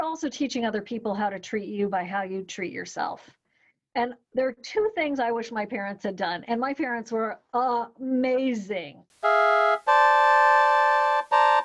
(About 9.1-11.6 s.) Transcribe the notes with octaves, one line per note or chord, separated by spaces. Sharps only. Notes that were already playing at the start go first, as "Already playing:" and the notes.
G#4 E5 F5
C5 D5 A5
C5 D5 A5 A#5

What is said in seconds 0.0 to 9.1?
also teaching other people how to treat you by how you treat yourself. And there are two things I wish my parents had done. And my parents were amazing,